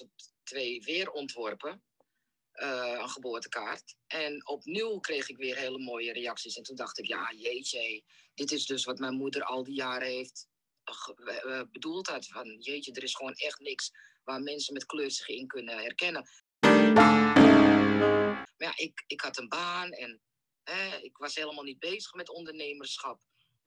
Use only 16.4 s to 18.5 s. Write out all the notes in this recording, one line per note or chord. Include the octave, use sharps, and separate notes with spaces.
D#3 G3 A3 D4
G#2 D3 A4 F5
C2 G#2 C#3 A3 C#4 D#4
G#3